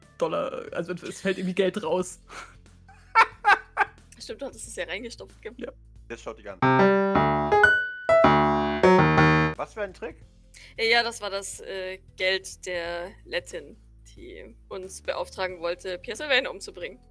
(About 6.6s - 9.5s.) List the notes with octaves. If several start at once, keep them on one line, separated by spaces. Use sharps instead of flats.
C3
G3
D2
G#4
F#6
E5
D2
F#3
D#2
D#2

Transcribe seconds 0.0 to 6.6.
Dollar. Also es fällt irgendwie Geld raus. Stimmt, du hattest es ja reingestopft. Gell? Jetzt schaut dich an.